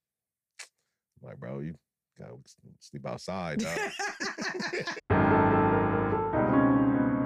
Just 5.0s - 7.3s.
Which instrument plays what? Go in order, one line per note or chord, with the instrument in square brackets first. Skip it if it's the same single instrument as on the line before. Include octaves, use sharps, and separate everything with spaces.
[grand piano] G#1 F#2 D#3 [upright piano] A4
[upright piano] A4
A4
A#4
A#4
A4
[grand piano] C#2 B2 G3 [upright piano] D#4
[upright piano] C4
C#4
C4
B3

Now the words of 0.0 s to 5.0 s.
I'm like, bro, you gotta sleep outside. Dog.